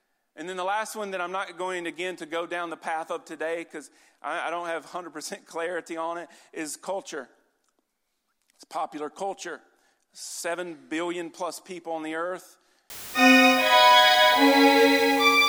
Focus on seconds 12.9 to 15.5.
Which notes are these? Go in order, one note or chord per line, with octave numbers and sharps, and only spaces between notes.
C4 F#5 D#6 A#6
D#5 F#5 B5 G#6
C#4 A#4 G#5 B6
D6